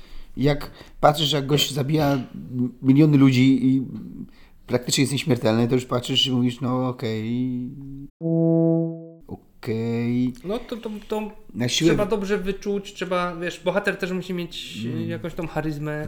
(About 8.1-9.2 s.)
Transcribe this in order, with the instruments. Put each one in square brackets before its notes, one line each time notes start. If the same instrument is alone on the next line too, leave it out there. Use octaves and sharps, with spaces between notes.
[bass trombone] E3